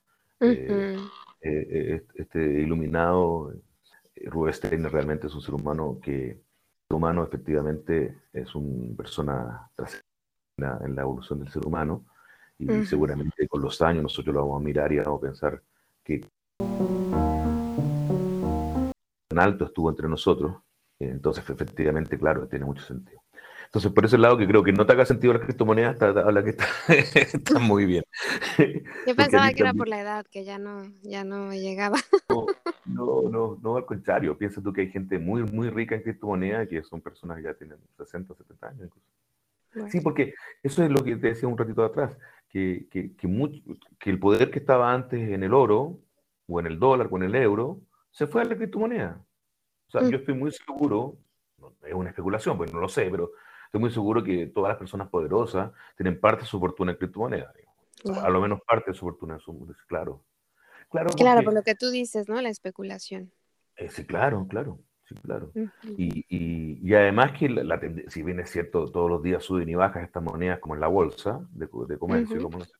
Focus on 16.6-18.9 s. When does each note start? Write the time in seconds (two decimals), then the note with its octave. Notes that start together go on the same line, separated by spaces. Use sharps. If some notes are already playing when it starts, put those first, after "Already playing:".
Already playing: A#2 G3
16.80 F#3
17.12 D#2
17.45 A#3
17.78 D3
18.10 F#3
18.42 D#2
18.75 C4